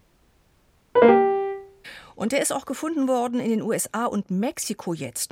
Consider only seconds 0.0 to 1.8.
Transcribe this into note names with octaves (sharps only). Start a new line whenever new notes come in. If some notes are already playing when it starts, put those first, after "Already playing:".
B4
A#3
G4